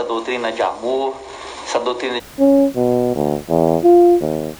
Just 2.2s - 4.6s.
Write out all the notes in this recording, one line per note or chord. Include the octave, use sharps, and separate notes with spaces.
C#4
B2
D2
E2
F4
D#2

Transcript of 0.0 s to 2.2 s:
doutrina de amor, essa doutrina